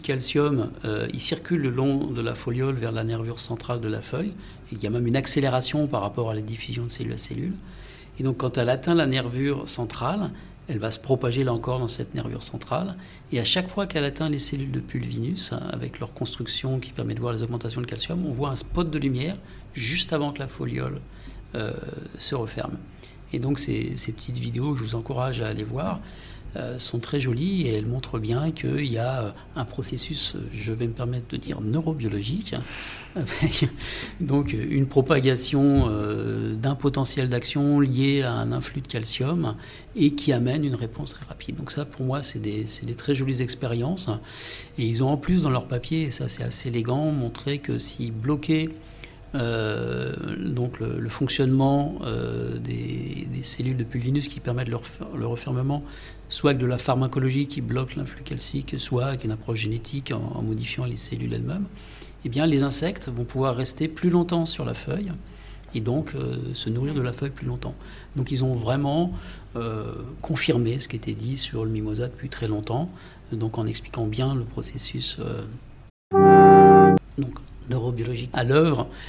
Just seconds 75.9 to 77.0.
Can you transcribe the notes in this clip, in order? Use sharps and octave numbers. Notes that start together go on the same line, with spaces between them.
F#2 D#3 G4